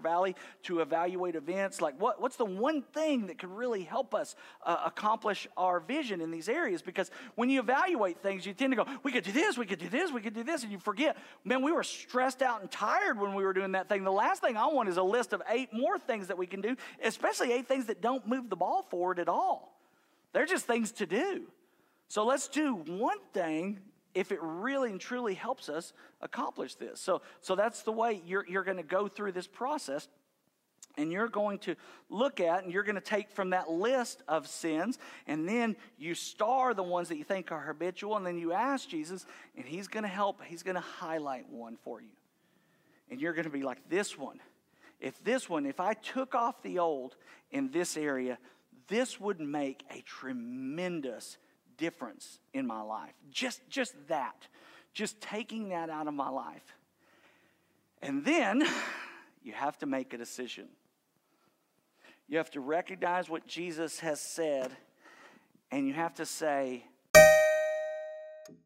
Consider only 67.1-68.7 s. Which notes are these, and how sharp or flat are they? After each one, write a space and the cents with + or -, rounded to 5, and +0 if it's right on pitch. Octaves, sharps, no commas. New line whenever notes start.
D#5 +0 G5 -25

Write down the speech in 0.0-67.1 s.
Valley to evaluate events. Like, what, what's the one thing that could really help us uh, accomplish our vision in these areas? Because when you evaluate things, you tend to go, we could do this, we could do this, we could do this, and you forget, man, we were stressed out and tired when we were doing that thing. The last thing I want is a list of eight more things that we can do, especially eight things that don't move the ball forward at all. They're just things to do. So let's do one thing if it really and truly helps us accomplish this. So, so that's the way you're, you're going to go through this process. And you're going to look at and you're going to take from that list of sins, and then you star the ones that you think are habitual, and then you ask Jesus, and He's going to help, He's going to highlight one for you. And you're going to be like, this one. If this one, if I took off the old in this area, this would make a tremendous difference in my life. Just, just that. Just taking that out of my life. And then you have to make a decision. You have to recognize what Jesus has said, and you have to say,